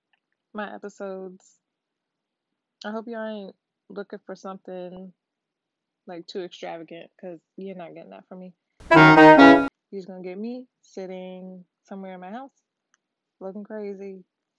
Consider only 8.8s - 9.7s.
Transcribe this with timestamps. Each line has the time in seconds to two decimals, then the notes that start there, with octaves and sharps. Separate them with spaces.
8.92 E4
8.95 F#2 D#3 D#4
9.16 D#3 D#4
9.38 C#3 E3 C#4